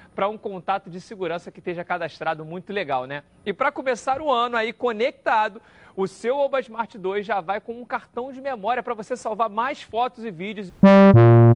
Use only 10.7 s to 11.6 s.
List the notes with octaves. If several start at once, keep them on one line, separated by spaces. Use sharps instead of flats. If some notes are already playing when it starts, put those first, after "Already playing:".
G3
A#2